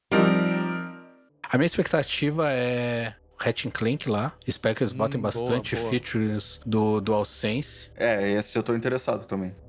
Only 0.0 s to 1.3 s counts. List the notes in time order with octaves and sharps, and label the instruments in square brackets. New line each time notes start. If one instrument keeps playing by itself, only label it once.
[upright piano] F3 C4 D#4 A#4 [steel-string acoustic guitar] G3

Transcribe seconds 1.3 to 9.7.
A minha expectativa é. Ratchet Clank lá. Espero que eles Hum, botem boa, bastante boa. features do DualSense. É, esse eu tô interessado também.